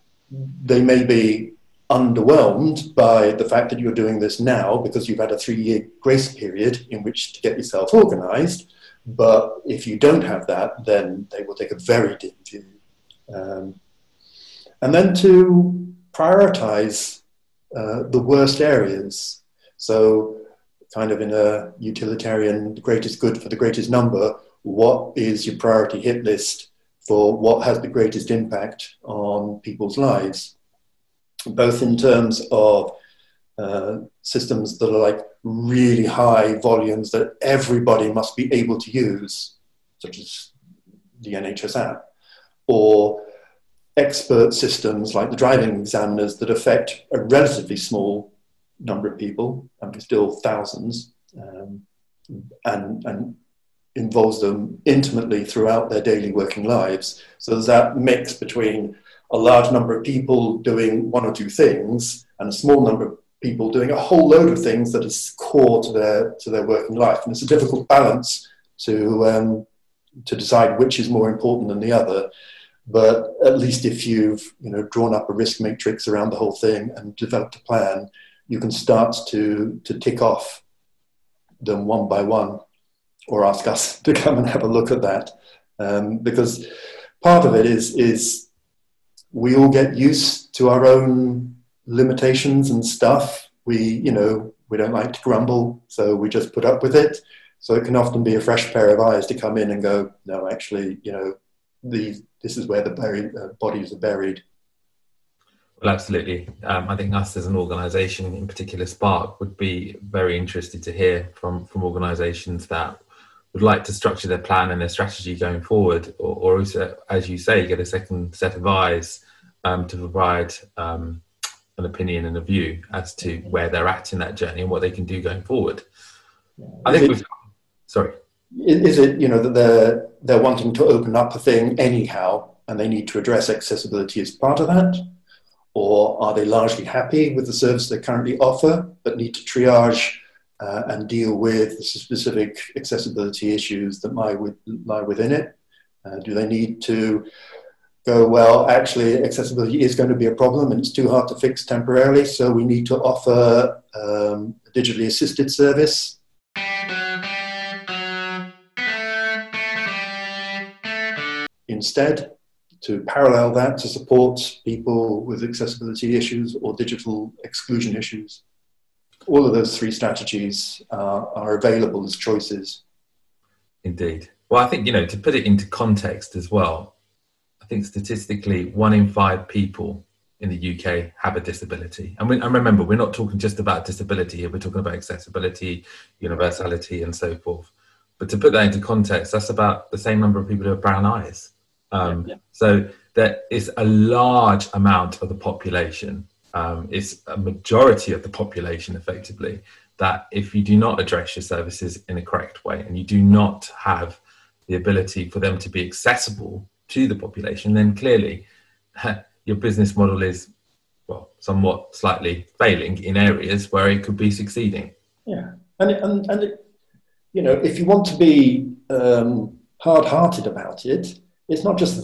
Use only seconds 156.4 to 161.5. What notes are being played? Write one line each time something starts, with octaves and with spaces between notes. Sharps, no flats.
G3
F#3
G3
F#3
B3
A3
A3
A3
G3
A3
D3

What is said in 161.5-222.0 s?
instead? to parallel that to support people with accessibility issues or digital exclusion issues. All of those three strategies uh, are available as choices. Indeed. Well, I think, you know, to put it into context as well, I think statistically, one in five people in the UK have a disability. And, we, and remember, we're not talking just about disability here, we're talking about accessibility, universality, and so forth. But to put that into context, that's about the same number of people who have brown eyes. Um, yeah, yeah. So there is a large amount of the population, um, it's a majority of the population effectively, that if you do not address your services in a correct way and you do not have the ability for them to be accessible to the population, then clearly your business model is, well, somewhat slightly failing in areas where it could be succeeding. Yeah. And, it, and, and it, you know, if you want to be um, hard hearted about it, it's not just